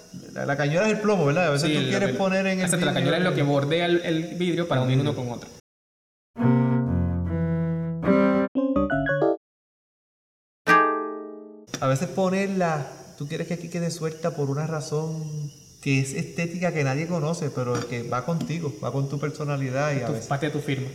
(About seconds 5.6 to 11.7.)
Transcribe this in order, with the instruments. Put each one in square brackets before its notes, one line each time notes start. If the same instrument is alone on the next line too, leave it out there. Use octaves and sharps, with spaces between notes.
[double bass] C3 A#3
F2
E3
G3 C4
[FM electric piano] C4 C#4 C5
C#2 G3 D4 C#5 D#6
G#1 D3 C#4 E5 F5 F#6
D3 C#5 F#6 G#6
E4 G4 A4 D5 D#5 F5
[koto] A3 D#4 G4 G#4